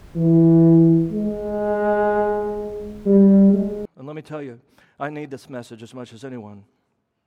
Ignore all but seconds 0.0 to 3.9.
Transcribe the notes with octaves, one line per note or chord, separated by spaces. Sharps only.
E3
G#3
G3
G#3